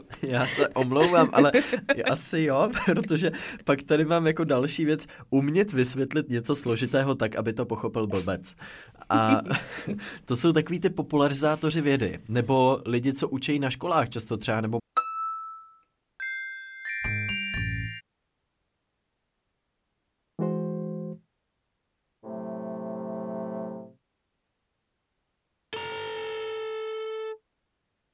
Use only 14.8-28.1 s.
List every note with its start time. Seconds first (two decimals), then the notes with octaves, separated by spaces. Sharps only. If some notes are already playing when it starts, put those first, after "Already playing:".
14.97 E6
16.20 G6 C7
16.85 A6 A#6 D7
17.04 G#2 D#3 D7
17.28 G3 D7 F7
17.54 A1 F#2 A6
20.39 E3 G#3 F#4 C5
22.24 A2 C3 F#3 A3
25.74 A4 A#5